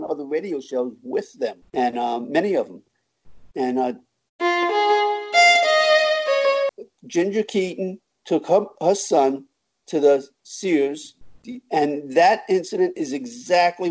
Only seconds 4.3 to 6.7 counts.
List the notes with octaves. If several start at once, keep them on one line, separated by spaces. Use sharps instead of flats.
F4
G#4
F5
D#5
C#5